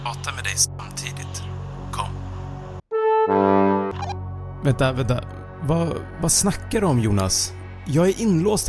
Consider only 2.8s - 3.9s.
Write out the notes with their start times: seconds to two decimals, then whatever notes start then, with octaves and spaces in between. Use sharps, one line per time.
2.92 A4
3.26 G2